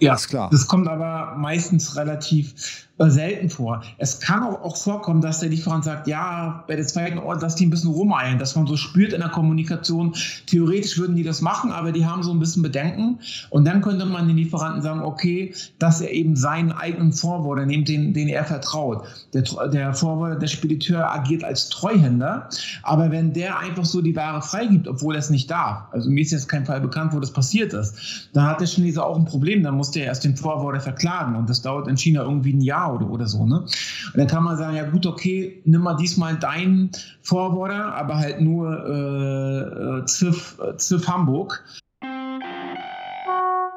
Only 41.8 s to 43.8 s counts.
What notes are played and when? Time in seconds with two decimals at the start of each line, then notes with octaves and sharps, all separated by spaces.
42.03 C4
42.42 F#2 F4 G5
42.76 F#5 G5
43.28 F#4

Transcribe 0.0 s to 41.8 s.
Ja, ist klar. Das kommt aber meistens relativ äh, selten vor. Es kann auch, auch, vorkommen, dass der Lieferant sagt, ja, bei der zweiten Ort, dass die ein bisschen rumeilen, dass man so spürt in der Kommunikation, theoretisch würden die das machen, aber die haben so ein bisschen Bedenken. Und dann könnte man den Lieferanten sagen, okay, dass er eben seinen eigenen Forwarder nimmt, den, den er vertraut. Der, der Forwarder, der Spediteur agiert als Treuhänder, aber wenn der einfach so die Ware freigibt, obwohl er es nicht darf, also mir ist jetzt kein Fall bekannt, wo das passiert ist, dann hat der Chinese auch ein Problem, dann muss der erst den Forwarder verklagen und das dauert in China irgendwie ein Jahr oder, oder so. Ne? Und dann kann man sagen, ja gut, okay, nimm mal diesmal deinen Forwarder, aber halt nur äh, ZIF, ZIF Hamburg